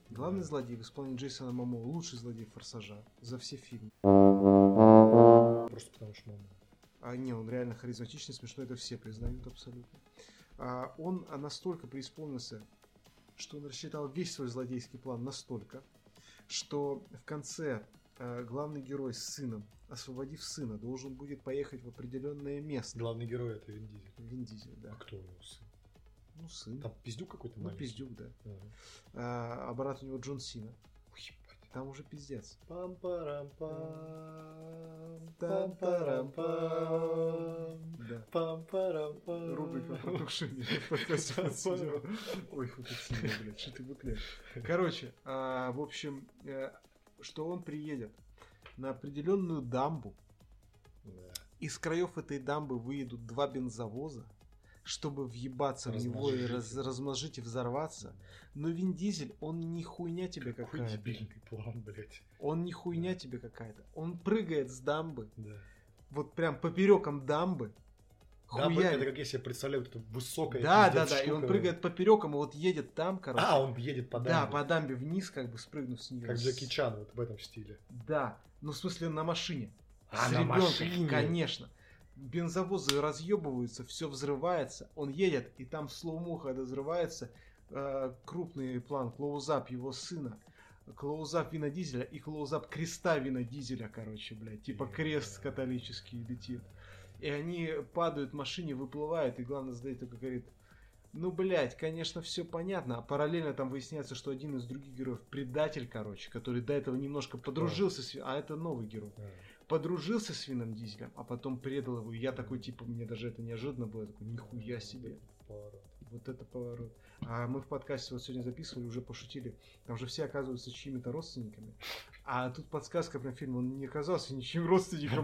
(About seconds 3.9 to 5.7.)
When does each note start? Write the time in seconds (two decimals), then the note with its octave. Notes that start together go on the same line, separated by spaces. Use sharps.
4.04 G2
4.41 G2
4.77 A2
5.13 A#2